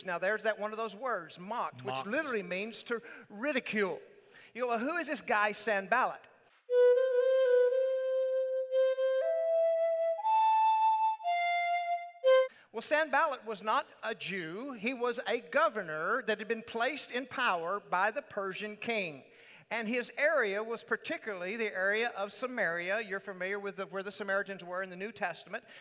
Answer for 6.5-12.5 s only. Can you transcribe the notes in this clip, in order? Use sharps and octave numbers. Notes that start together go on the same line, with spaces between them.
B4
C5
B4
C5
B4
C5
C5
C5
E5
G#5
A5
F5
C5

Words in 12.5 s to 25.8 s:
Well, Sanballat was not a Jew. He was a governor that had been placed in power by the Persian king. And his area was particularly the area of Samaria. You're familiar with the, where the Samaritans were in the New Testament.